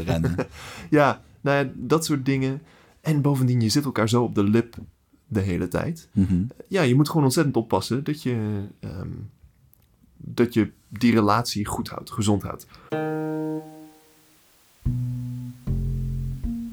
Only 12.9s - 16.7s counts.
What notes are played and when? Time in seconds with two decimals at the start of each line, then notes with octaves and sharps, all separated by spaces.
12.92 D#3
14.85 B2
15.67 F1
16.43 A#3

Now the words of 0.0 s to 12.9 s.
rennen. Ja, nou ja, dat soort dingen. En bovendien, je zit elkaar zo op de lip de hele tijd. Mhm. Ja, je moet gewoon ontzettend oppassen dat je, ehm, dat je die relatie goed houdt, gezond houdt.